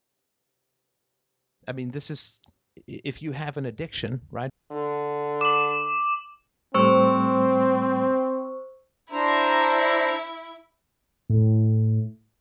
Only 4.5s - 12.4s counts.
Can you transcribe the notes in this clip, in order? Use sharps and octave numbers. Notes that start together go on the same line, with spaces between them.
D3
D6 F#7
A2 G3 A3 C4 C5 C#6 E6
D4 E4 C5 A#5
A2